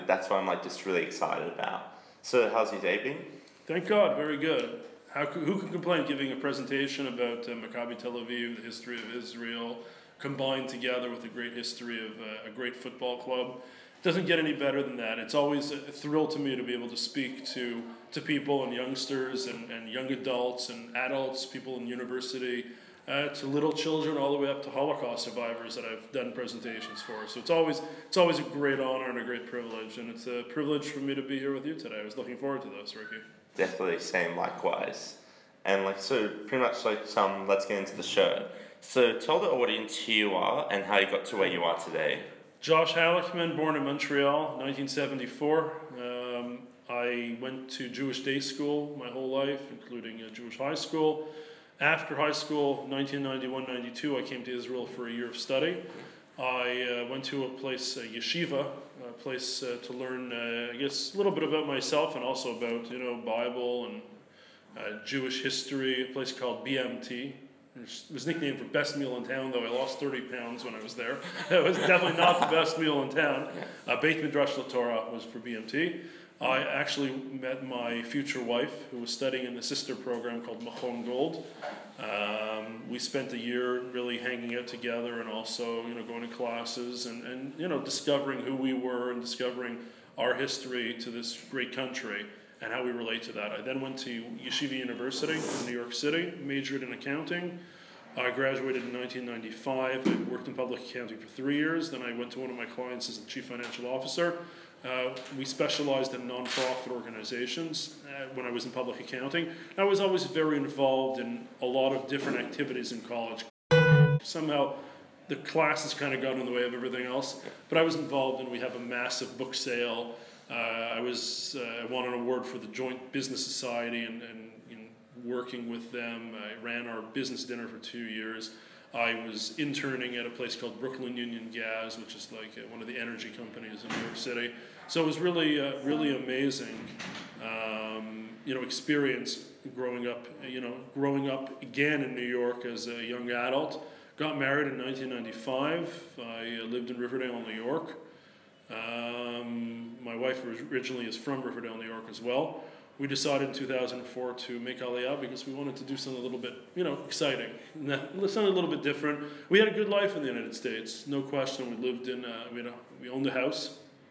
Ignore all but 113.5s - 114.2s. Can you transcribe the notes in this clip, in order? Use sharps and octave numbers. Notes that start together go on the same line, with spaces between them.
D#3 B4
D3